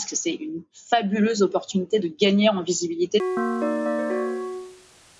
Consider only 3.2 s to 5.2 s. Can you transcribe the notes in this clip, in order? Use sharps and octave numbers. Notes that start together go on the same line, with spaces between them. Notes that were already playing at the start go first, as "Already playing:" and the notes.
Already playing: F#4
A#3
D#4 D5
A#3 D5
C5
F#4 C#5